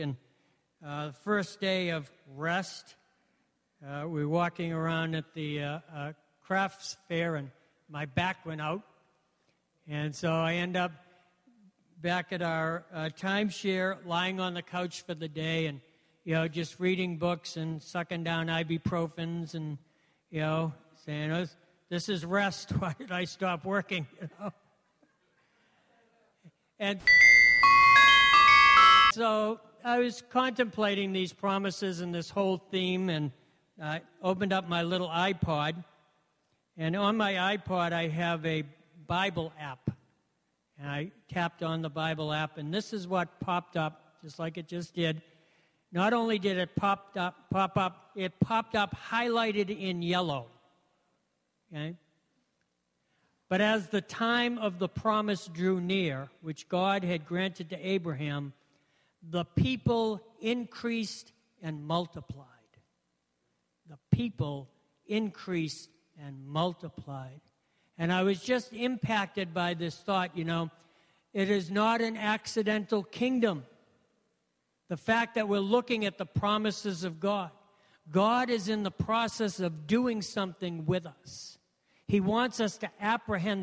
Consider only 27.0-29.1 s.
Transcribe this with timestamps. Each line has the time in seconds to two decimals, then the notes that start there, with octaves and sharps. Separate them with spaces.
27.07 B6
27.21 C7
27.63 C#6
27.83 C#6
27.96 G#6
28.08 G7
28.33 D6
28.48 C#7
28.77 E6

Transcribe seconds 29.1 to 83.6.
so I was contemplating these promises and this whole theme, and I opened up my little iPod, and on my iPod, I have a Bible app. And I tapped on the Bible app, and this is what popped up, just like it just did. Not only did it pop up, pop up, it popped up highlighted in yellow. Okay? But as the time of the promise drew near, which God had granted to Abraham, the people increased and multiplied the people increased and multiplied. And I was just impacted by this thought you know, it is not an accidental kingdom. The fact that we're looking at the promises of God. God is in the process of doing something with us. He wants us to apprehend